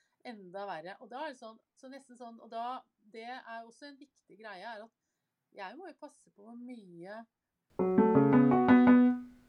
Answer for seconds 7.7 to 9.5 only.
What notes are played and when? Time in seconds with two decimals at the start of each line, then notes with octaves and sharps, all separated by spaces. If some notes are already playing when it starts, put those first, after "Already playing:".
7.79 F#3
7.98 A3
8.15 C#3
8.33 B3
8.51 F#4
8.68 B3
8.87 B3